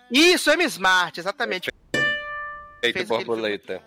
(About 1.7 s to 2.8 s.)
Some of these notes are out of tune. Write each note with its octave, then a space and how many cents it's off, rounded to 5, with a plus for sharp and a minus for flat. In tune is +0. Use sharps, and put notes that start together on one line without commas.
D5 +10